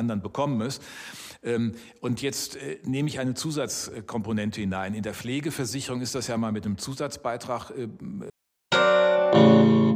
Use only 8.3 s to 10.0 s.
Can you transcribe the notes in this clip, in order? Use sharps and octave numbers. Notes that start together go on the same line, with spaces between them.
F#3 C4 D4 A#4
A1 C#3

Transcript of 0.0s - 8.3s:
anderen bekommen müssen. Ähm, und jetzt äh, nehme ich eine Zusatzkomponente hinein. In der Pflegeversicherung ist das ja mal mit einem Zusatzbeitrag äh, äh,